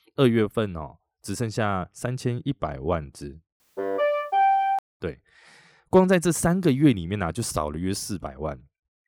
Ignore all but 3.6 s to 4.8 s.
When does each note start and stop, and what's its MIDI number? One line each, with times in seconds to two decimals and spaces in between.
3.78 3.97 43
3.99 4.22 74
4.33 4.76 79